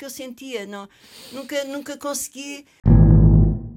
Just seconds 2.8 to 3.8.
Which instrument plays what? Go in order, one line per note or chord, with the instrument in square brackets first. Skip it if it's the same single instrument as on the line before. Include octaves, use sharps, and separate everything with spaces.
[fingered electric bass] G#1 A#2 E3